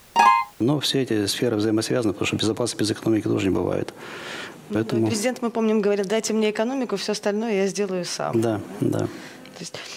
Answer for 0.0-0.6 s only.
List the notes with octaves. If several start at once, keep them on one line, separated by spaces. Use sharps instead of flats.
G#5 A#5 C6 D6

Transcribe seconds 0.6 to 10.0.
Но все эти сферы взаимосвязаны, потому что безопасность без экономики тоже не бывает. Ну, Поэтому, Президент, мы помним, говорил, дайте мне экономику, все остальное я сделаю сам. да, да. То есть,